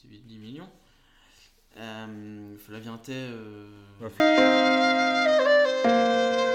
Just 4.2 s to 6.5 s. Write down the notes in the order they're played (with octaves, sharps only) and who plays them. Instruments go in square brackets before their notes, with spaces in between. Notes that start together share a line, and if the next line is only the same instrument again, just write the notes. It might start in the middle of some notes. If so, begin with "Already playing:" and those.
Already playing: [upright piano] D#4 [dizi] F5
[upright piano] C4
[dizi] D#5
C5
D5
C5
[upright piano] A#3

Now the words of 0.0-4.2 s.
8 10 millions. Euh, Flavien Tay. euh,